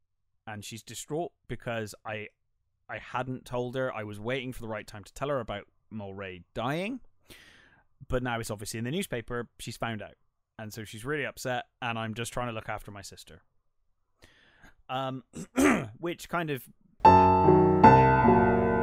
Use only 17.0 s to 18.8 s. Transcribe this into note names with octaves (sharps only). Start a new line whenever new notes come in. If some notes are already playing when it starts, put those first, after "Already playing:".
F#2 A5
D#3 F#3
C2 A5
A#2
F#3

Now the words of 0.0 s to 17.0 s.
and she's distraught because I I hadn't told her. I was waiting for the right time to tell her about Mulwray dying. But now it's obviously in the newspaper, she's found out. And so she's really upset and I'm just trying to look after my sister. Um which kind of